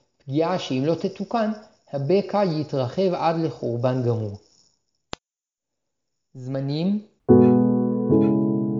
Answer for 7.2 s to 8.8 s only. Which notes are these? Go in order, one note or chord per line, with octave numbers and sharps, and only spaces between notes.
B2 G#3 B3 F#4 A4
C#3 G#3 C#4 E4 A4